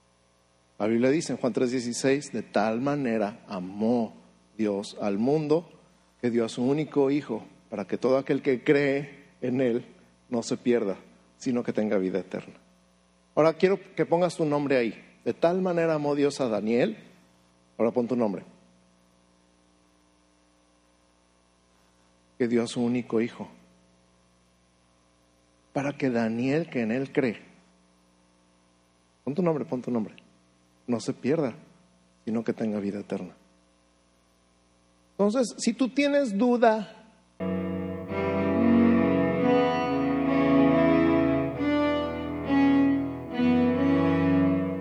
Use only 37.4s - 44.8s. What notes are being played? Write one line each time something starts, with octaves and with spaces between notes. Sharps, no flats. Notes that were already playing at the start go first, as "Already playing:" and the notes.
Already playing: F#2 E3
F#2 C#3 E3 G3
A#3
B3
E2 C#3 E3
C#4
E4
E2 B2 D4
C#4
F#2 E3 B3
C#4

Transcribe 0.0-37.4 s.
La Biblia dice en Juan 3:16, de tal manera amó Dios al mundo que dio a su único Hijo para que todo aquel que cree en Él no se pierda, sino que tenga vida eterna. Ahora quiero que pongas tu nombre ahí. De tal manera amó Dios a Daniel. Ahora pon tu nombre. Que dio a su único hijo. Para que Daniel, que en él cree, pon tu nombre, pon tu nombre, no se pierda, sino que tenga vida eterna. Entonces, si tú tienes duda